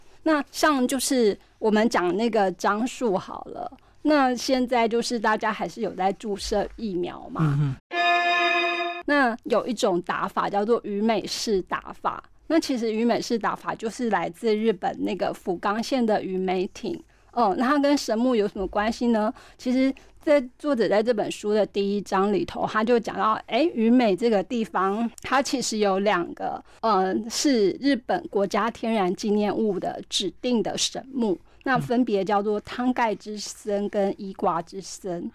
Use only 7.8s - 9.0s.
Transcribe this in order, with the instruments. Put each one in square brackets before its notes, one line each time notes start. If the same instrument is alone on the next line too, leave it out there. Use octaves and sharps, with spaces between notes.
[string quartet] F4 D#6